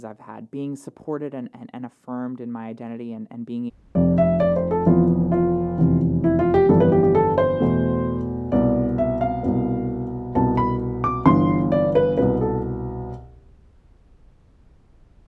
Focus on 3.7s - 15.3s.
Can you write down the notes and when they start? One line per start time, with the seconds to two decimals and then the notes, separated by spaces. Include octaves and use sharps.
3.95 F1 F2 C3 D5
4.18 E5
4.40 D5
4.56 C5
4.71 A4
4.86 F1 F2 E3 B3 F4
5.32 F4
5.78 F1 E2 C3 E3
6.24 E4
6.39 F4
6.54 G4
6.69 G1 F2 E3 G3 B3 A4
6.80 B4
6.92 G4
7.03 G4
7.15 A4
7.38 C5
7.60 E2 B2 A3
8.52 C2 B2 B3 D5
8.98 E5
9.21 F5
9.43 C2 B2 B3
10.35 C2 B2 B3 A5
10.57 B5
11.04 D6
11.26 G1 G2 E3 B3 C6
11.72 D5
11.95 B4
12.17 C2 B2 B3 B4
12.41 A4